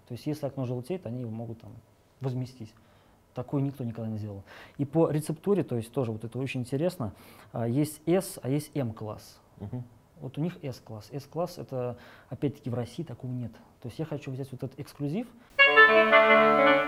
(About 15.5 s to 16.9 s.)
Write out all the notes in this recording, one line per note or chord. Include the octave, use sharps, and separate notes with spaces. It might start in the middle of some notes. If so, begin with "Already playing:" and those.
C#5
D3
A4
A3
E4
A3 D4
D4
D3
C#4
D4